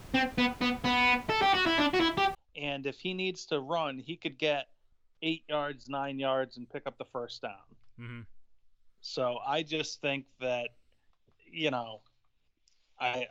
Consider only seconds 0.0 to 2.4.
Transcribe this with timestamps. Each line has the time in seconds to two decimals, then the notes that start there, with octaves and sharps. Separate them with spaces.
0.14 C4
0.38 B3
0.62 B3
0.85 B3
1.29 A4
1.42 G4
1.54 F#4
1.66 E4
1.78 D4
1.94 F#4
2.00 E4
2.18 G4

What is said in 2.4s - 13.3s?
and if he needs to run, he could get eight yards, nine yards, and pick up the first down. hmm So I just think that, you know, I